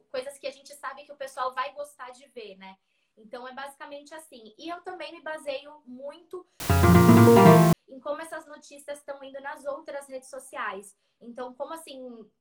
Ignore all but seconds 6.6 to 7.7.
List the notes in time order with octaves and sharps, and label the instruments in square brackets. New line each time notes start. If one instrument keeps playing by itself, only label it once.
[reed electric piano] F2 [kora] C#3
[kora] A#2
[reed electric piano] F3
[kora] A#2
[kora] A2 [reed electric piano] A#3
[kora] A#2
[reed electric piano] A#4
[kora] G3 A#3
[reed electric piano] E3 [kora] F3 A3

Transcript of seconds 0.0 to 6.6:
coisas que a gente sabe que o pessoal vai gostar de ver, né? Então é basicamente assim. E eu também me baseio muito